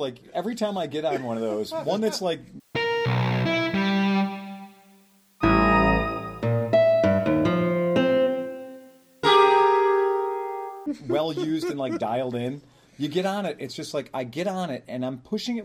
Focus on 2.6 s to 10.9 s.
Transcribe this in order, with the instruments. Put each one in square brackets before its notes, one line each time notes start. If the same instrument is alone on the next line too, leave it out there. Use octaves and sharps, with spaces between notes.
[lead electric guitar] A#4
B1
E4
G3
[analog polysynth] A1 [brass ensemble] G3 G4 A#5 [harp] E4 [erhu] D#6
[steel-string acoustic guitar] A#2
E5
G2
D#2
F3
C4
[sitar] G4 G#4 A#4